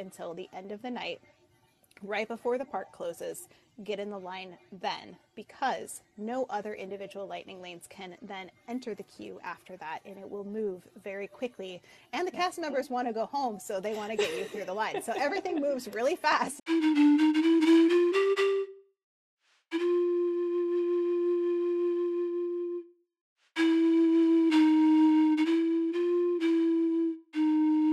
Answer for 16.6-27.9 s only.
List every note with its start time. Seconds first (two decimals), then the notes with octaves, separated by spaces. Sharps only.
16.68 E4
16.81 D#4
16.95 D4
17.18 D#4
17.34 D#4
17.42 E4
17.61 D#4
17.66 E4
17.89 F4
18.13 G4
18.37 G4
19.72 E4
19.79 F4
23.57 E4
24.51 D#4
25.37 D#4
25.46 E4
25.93 F4
26.40 E4
27.34 D#4